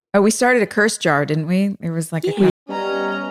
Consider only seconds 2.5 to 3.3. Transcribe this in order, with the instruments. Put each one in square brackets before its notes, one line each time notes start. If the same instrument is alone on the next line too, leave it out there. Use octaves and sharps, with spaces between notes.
[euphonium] G3 [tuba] B3 [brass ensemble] C#4 [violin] D#5 A#5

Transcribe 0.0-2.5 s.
Oh, we started a curse jar, didn't we? There was like a Yeah.